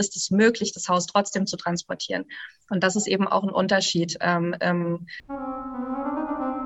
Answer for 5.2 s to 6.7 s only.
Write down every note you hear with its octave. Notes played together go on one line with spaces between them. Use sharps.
C#4
C4
B3
C4
C#4
D4
D#4
D4
C4